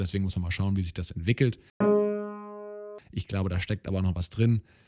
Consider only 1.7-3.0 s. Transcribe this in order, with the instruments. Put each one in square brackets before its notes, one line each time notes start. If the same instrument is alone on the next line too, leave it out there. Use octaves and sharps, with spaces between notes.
[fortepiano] G#3